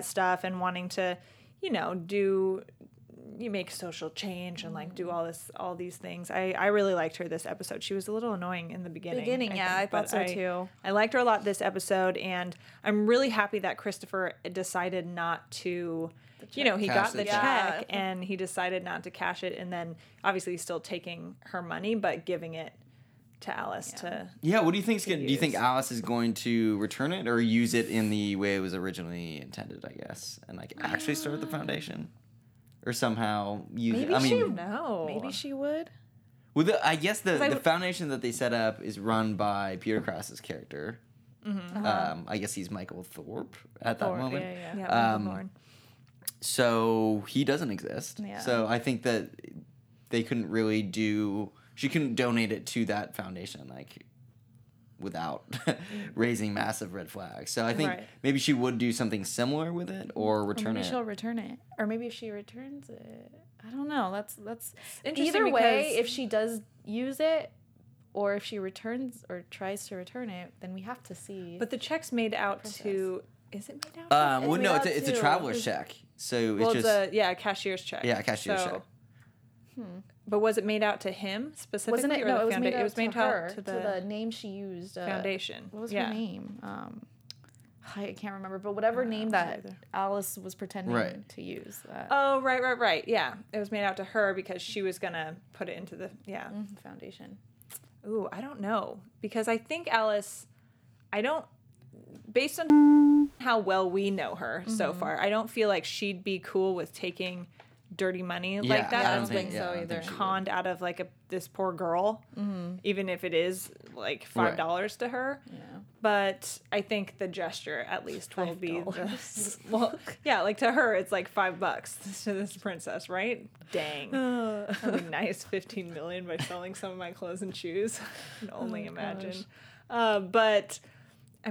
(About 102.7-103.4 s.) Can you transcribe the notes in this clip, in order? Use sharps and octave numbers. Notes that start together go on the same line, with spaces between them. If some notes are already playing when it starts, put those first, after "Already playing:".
Already playing: D4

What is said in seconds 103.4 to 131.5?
how well we know her Mm-hmm. so far, I don't feel like she'd be cool with taking dirty money like that. I and don't think being so I don't either. she would. conned out of like a this poor girl, even if it is like five dollars to her. Yeah. But I think the gesture at least will be the, $5. well, yeah, like to her it's like five bucks to this princess, right? Dang, that'd be nice. Fifteen million by selling some of my clothes and shoes. I can only imagine. Uh, but I